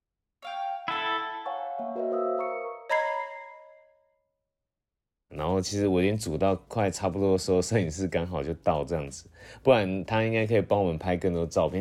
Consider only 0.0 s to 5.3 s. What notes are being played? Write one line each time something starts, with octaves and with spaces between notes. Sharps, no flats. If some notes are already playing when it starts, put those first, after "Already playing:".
C#5 F5 G5
E4 A4 F#5 B5
C#5 F5 F#5 G#5 A#5 C#6
A#3 C#5 E5
F#4 A#4 B4 C#5 D#5 E5
C5 F5 D#6 E6
A#4 A#5 C#6 C#7
C#5 D#5 A#5 B5 G#6 C7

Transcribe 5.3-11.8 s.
然后其实我已经煮到快差不多的时候，摄影师刚好就到这样子，不然他应该可以帮我们拍更多照片。